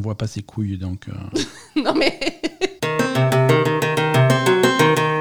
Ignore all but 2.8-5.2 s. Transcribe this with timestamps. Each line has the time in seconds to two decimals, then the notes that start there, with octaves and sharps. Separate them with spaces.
2.82 D#3
2.99 C4
3.15 C3
3.32 C3
3.49 D#3
3.65 D#3
3.82 D#3
3.97 D#3
4.14 C3
4.30 C4
4.46 F#3
4.63 C4
4.79 D#3
4.96 D#3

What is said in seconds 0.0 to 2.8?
voit pas ses couilles. Donc, euh, Non, mais